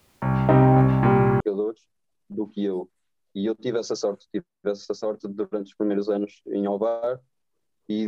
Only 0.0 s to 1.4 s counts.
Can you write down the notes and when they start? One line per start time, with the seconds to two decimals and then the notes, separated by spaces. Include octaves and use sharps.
0.22 C2
0.49 C3 G3 C4 D#4
0.76 C2
1.03 A#2 G3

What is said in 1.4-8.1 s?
jogadores do que eu. E eu tive essa sorte, tive essa sorte durante os primeiros anos em Ovar e